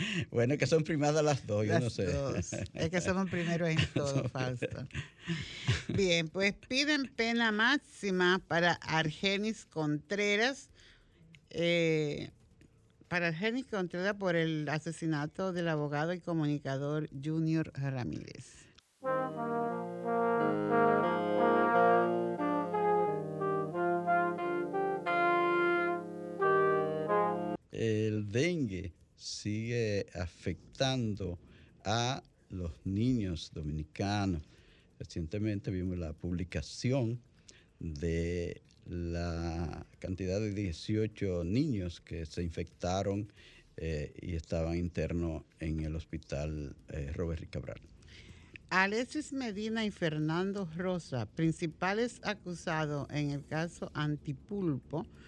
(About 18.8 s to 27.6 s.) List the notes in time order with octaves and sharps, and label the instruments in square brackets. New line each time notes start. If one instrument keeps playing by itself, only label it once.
[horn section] G2 D#3 C4
A#3
A#2 F3
A#3
G#2 D#3
A#3
G#2 F3
A#3
A#2 F3
G#2 F3 D4
G#4
G2 D#3
G4
G#2 F3 F4
F4
G2 D3 F3 F4
G4
G2 D3 F3 F4
G#2 F3
G2 D#3 G4
G#2 F3 G#3